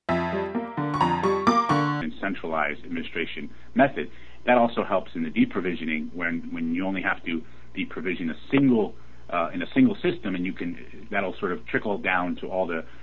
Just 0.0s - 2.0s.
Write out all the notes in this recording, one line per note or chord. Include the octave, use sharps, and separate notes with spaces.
F2 E5
G3
A#3
D3
C#6
F2 A#5
G3 C#6
A#3 D6
D3 C#6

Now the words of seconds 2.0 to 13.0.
and centralized administration method. That also helps in the deprovisioning when when you only have to deprovision a single uh, in a single system, and you can that'll sort of trickle down to all the